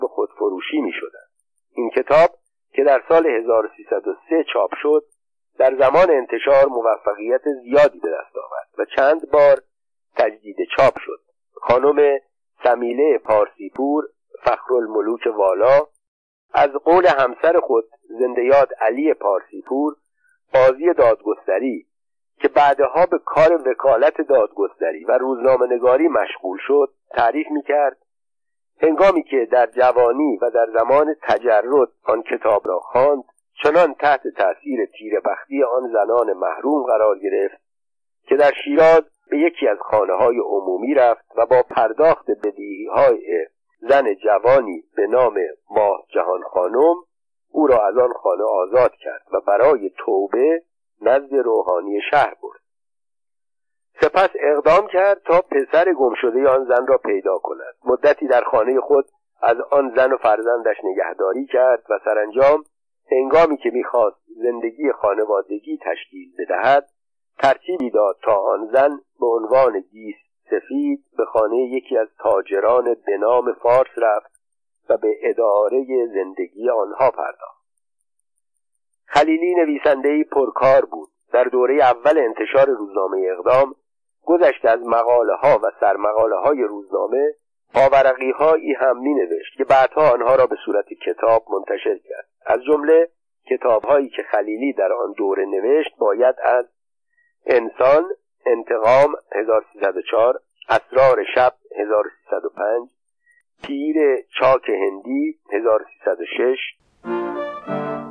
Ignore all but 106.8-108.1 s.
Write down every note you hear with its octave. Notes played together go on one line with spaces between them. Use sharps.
F3 A#3 D4 F4
D5
D3 G3 A#3 D4 E5